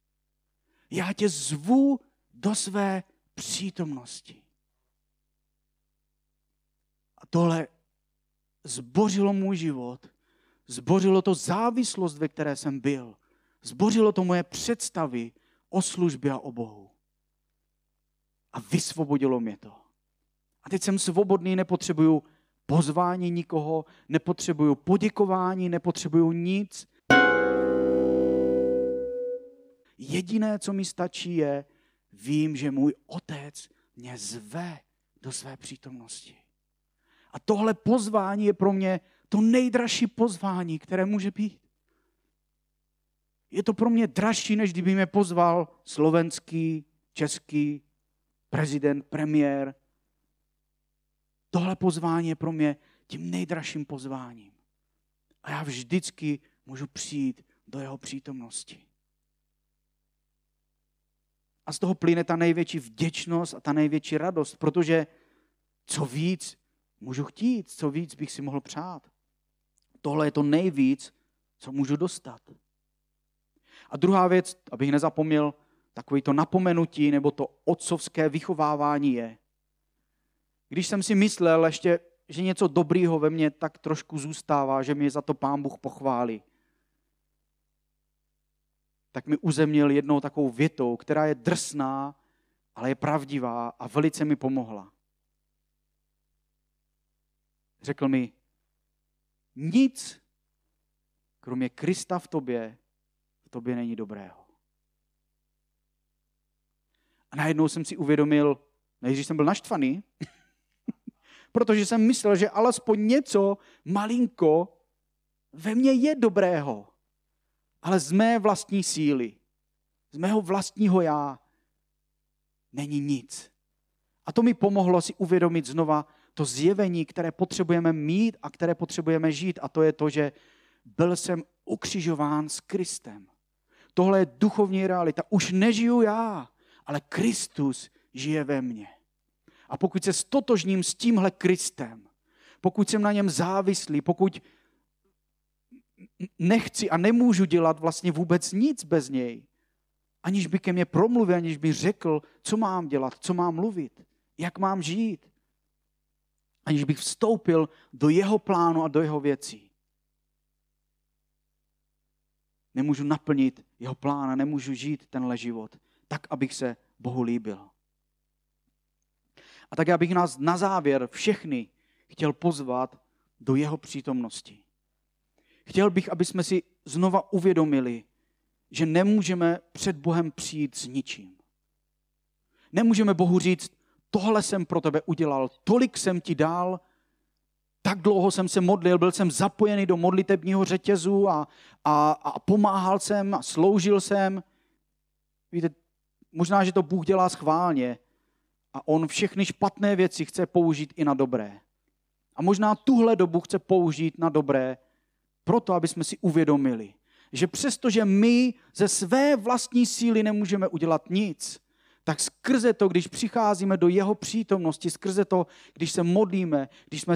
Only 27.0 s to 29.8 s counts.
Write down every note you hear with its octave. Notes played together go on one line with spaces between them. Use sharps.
C2 C4 C#4 G#4 B4 F#5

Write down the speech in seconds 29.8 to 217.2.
Jediné, co mi stačí, je, vím, že můj otec mě zve do své přítomnosti. A tohle pozvání je pro mě to nejdražší pozvání, které může být. Je to pro mě dražší, než kdyby mě pozval slovenský, český prezident, premiér. Tohle pozvání je pro mě tím nejdražším pozváním. A já vždycky můžu přijít do jeho přítomnosti. A z toho plyne ta největší vděčnost a ta největší radost, protože co víc můžu chtít, co víc bych si mohl přát. Tohle je to nejvíc, co můžu dostat. A druhá věc, abych nezapomněl, takový to napomenutí nebo to otcovské vychovávání je. Když jsem si myslel ještě, že něco dobrýho ve mně tak trošku zůstává, že mě za to pán Bůh pochválí, tak mi uzemnil jednou takovou větou, která je drsná, ale je pravdivá a velice mi pomohla. Řekl mi, nic, kromě Krista v tobě, v tobě není dobrého. A najednou jsem si uvědomil, než jsem byl naštvaný, protože jsem myslel, že alespoň něco malinko ve mně je dobrého. Ale z mé vlastní síly, z mého vlastního já, není nic. A to mi pomohlo si uvědomit znova to zjevení, které potřebujeme mít a které potřebujeme žít. A to je to, že byl jsem ukřižován s Kristem. Tohle je duchovní realita. Už nežiju já, ale Kristus žije ve mně. A pokud se stotožním s tímhle Kristem, pokud jsem na něm závislý, pokud nechci a nemůžu dělat vlastně vůbec nic bez něj, aniž by ke mně promluvil, aniž by řekl, co mám dělat, co mám mluvit, jak mám žít, aniž bych vstoupil do jeho plánu a do jeho věcí. Nemůžu naplnit jeho plán a nemůžu žít tenhle život tak, abych se Bohu líbil. A tak já bych nás na závěr všechny chtěl pozvat do jeho přítomnosti. Chtěl bych, aby jsme si znova uvědomili, že nemůžeme před Bohem přijít s ničím. Nemůžeme Bohu říct, tohle jsem pro tebe udělal, tolik jsem ti dal, tak dlouho jsem se modlil, byl jsem zapojený do modlitebního řetězu a, a, a pomáhal jsem a sloužil jsem. Víte, možná, že to Bůh dělá schválně a on všechny špatné věci chce použít i na dobré. A možná tuhle dobu chce použít na dobré, proto, aby jsme si uvědomili, že přestože my ze své vlastní síly nemůžeme udělat nic, tak skrze to, když přicházíme do jeho přítomnosti, skrze to, když se modlíme, když jsme